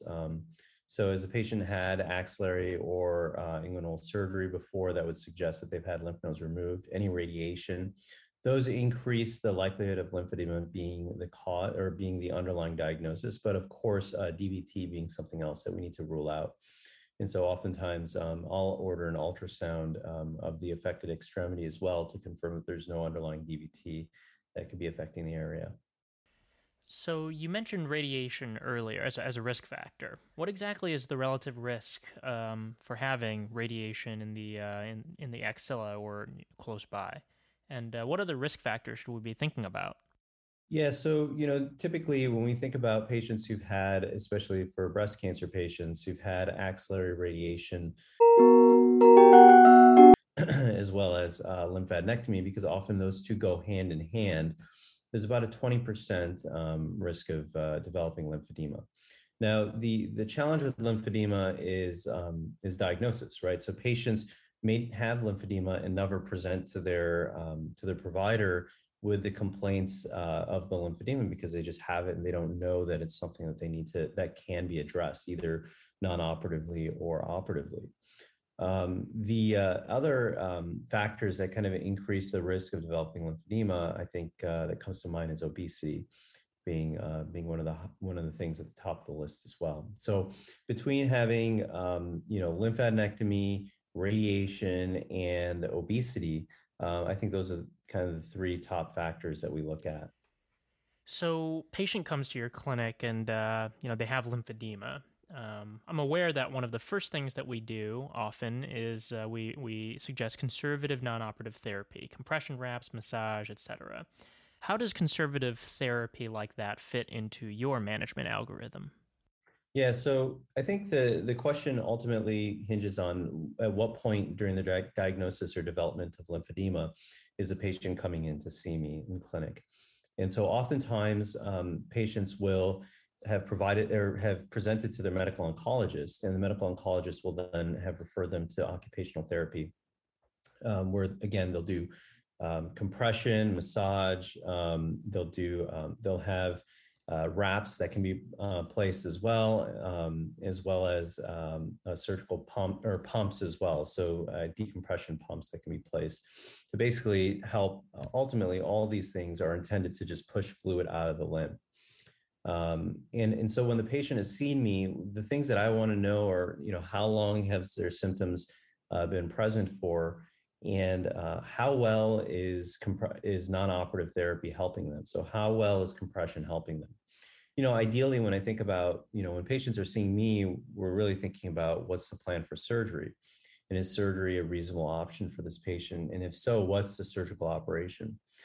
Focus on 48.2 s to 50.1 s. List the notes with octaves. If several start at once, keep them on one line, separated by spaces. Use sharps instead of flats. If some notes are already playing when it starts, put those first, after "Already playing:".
Already playing: A#4 A#5
B3 F#4
B3 F#4
B3 F#4 A#4 A#5
G4 G5
B3 F#4 F#5 F#6
F#5 F#6
B3 F#4 E5 E6
B3 D4 F#4 G4 F#5